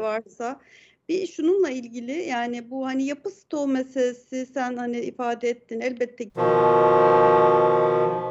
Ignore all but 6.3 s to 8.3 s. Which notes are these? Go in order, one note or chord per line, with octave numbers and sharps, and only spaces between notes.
B2 D#3 F3